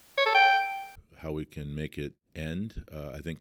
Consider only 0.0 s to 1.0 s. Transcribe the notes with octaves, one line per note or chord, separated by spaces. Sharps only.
C#5
A4
G5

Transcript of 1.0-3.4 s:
how we can make it end. Uh, I think